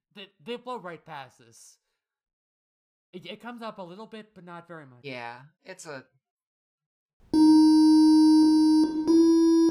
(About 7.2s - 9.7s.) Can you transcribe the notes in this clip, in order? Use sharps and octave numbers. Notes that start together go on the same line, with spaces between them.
D#4
D#4
E4